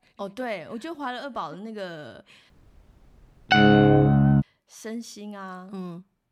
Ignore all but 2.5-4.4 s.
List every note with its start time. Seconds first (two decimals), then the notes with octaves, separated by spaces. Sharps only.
3.52 C#2 G#2 F#5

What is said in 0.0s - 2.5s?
哦，对，我觉得怀了二宝的那个